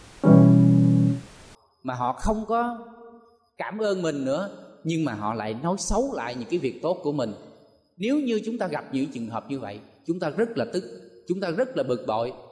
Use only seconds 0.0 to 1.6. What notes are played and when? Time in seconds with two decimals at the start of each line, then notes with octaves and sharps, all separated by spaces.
0.24 B2 E3 G3 C#4